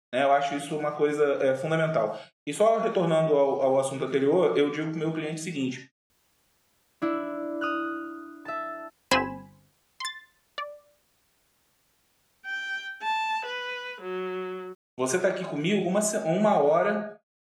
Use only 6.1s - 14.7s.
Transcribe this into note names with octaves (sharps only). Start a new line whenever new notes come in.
D4 E4
D#6 F6 F#6
E5 A5
G1 C4 C5 G#5 B5 E7
C6 A6
D5
G5
A5
B4
F#3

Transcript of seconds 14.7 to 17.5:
você está aqui comigo uma, uma hora